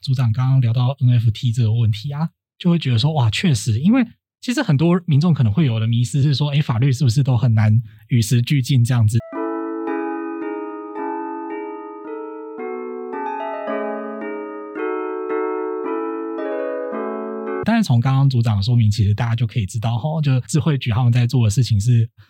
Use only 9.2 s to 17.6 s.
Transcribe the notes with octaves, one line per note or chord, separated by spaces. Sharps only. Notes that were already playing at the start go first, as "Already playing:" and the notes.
Already playing: E5
C#4 E4 A4
C#4 E4 G#4 G#5
D#4 G#4
C#4 E4 G#4 A5
D#4 G#4
D#4 A4
B3 F#4 A4
C#4 G#4 A5
G#5
E5
D#5
A3 C#4 G#4 C#5
D#4 G#4
D#4 F#4 A4
D#4 F#4 A4
C#4 E4 A4
C#4 G#4 D#5
C#5
B4
C#5
A3 C#4 F#4 A4
C#4 F#4 A4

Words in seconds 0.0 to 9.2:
组长刚刚聊到 NFT 这个问题啊，就会觉得说，哇，确实，因为其实很多民众可能会有的迷思是说，诶，法律是不是都很难与时俱进这样子？